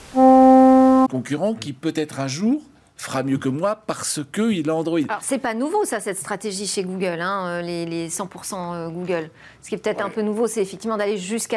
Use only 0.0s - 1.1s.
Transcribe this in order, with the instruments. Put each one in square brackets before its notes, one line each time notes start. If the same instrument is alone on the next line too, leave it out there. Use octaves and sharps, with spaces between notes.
[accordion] C4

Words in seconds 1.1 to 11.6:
concurrent qui peut-être un jour fera mieux que moi parce qu'il a Android. Alors, c'est pas nouveau, ça, cette stratégie chez Google, hein, les, les, 100% euh, Google. Ce qui est peut-être un peu nouveau, c'est effectivement d'aller jusqu'à